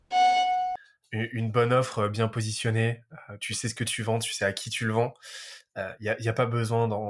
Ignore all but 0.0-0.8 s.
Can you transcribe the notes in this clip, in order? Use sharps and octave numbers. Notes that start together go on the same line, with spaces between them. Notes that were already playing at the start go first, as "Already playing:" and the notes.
F#5